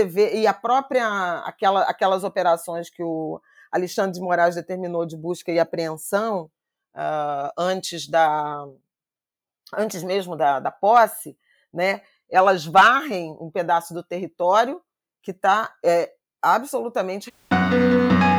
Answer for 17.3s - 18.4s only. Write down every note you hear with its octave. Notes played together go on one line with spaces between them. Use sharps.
F#2 F#5
B3
B3
F#2
G#5